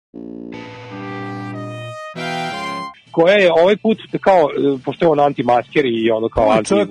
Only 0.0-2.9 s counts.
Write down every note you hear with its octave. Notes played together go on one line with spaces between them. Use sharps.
A#1
A#2 B4 A5
G2 G4
D#5
B2 E3 D#4 B4 E5 F5 G5
C#2 F3 C#4 C#5 C6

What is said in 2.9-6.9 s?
koja je ovaj put kao, e, pošto je on antimasker i ono kao anti čovjek